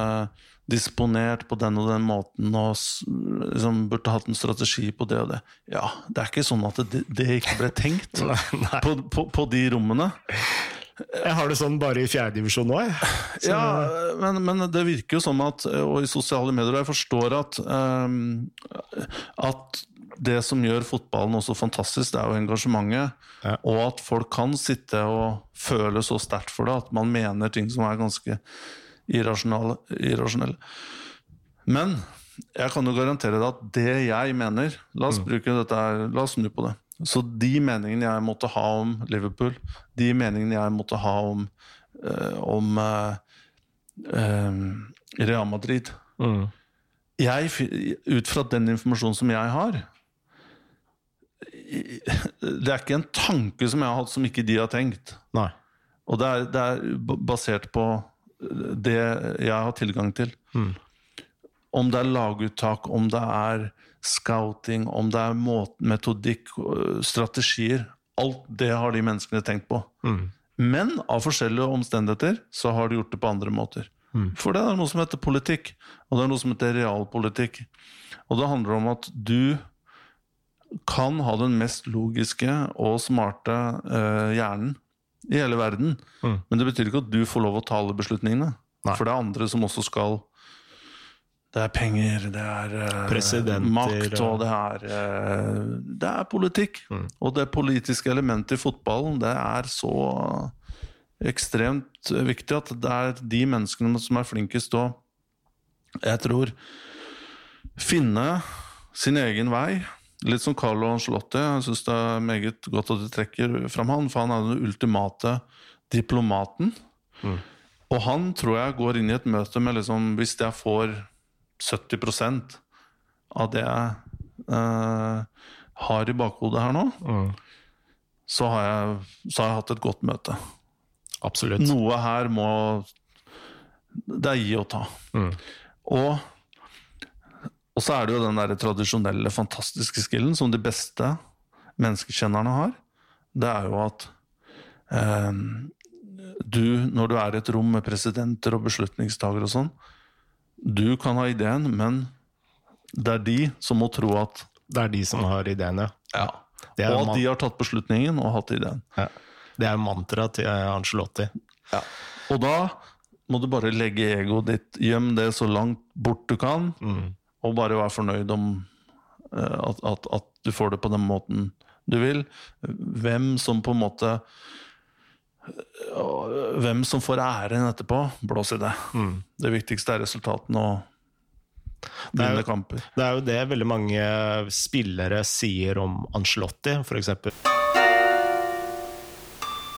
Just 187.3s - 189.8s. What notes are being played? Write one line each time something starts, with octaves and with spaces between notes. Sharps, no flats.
D5 C#6 D#6
F4 F#4 A#4 D5
D6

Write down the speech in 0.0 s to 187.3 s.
Disponert på den og den måten og liksom, burde hatt en strategi på det og det. Ja, det er ikke sånn at det, det ikke ble tenkt nei, nei. På, på, på, de rommene. Jeg har det sånn bare i fjerdedivisjon nå, jeg. Så... Ja, men, men, det virker jo som at Og i sosiale medier, og jeg forstår at um, at det som gjør fotballen også fantastisk, det er jo engasjementet. Ja. Og at folk kan sitte og føle så sterkt for det at man mener ting som er ganske irrasjonelle. Men jeg kan jo garantere deg at det jeg mener La oss mm. bruke dette her, la oss snu på det. Så de meningene jeg måtte ha om Liverpool, de meningene jeg måtte ha om, øh, om øh, Real Madrid mm. jeg, Ut fra den informasjonen som jeg har Det er ikke en tanke som jeg har hatt som ikke de har tenkt. Nei. Og det er, det er basert på det jeg har tilgang til. Mm. Om det er laguttak, om det er scouting, om det er metodikk, strategier. Alt det har de menneskene tenkt på. Mm. Men av forskjellige omstendigheter så har de gjort det på andre måter. Mm. For det er noe som heter politikk, og det er noe som heter realpolitikk. Og det handler om at du kan ha den mest logiske og smarte eh, hjernen i hele verden. Mm. Men det betyr ikke at du får lov å ta alle beslutningene. Nei. For det er andre som også skal Det er penger, det er uh, makt, og det er uh, Det er politikk. Mm. Og det politiske elementet i fotballen, det er så ekstremt viktig at det er de menneskene som er flinkest til å Jeg tror finne sin egen vei Litt som Carlo Angelotti. Jeg syns det er meget godt at du trekker fram han, for han er den ultimate diplomaten. Mm. Og han tror jeg går inn i et møte med liksom Hvis jeg får 70% av det jeg eh, har i bakhodet her nå, mm. så, har jeg, så, har jeg, hatt et godt møte. Absolutt. Noe her må Det er gi og ta. Mm. Og Og så er det jo den der tradisjonelle, fantastiske skillen som de beste menneskekjennerne har. Det er jo at eh, du, når du er i et rom med presidenter og beslutningstagere og sånn, du kan ha ideen, men det er de som må tro at Det er de som har ideene. ja. Er Og at de har tatt beslutningen og hatt ideen. Ja. Det er mantraet til Angelotti. Og da må du bare legge egoet ditt, gjem det så langt bort du kan, og bare være fornøyd om eh, at, at, at du får det på den måten du vil. Hvem som på en måte eh, Hvem som får æren etterpå, blås i det. Det viktigste er resultatene og vinne kamper. Det er jo det veldig mange spillere sier om Ancelotti, f.eks.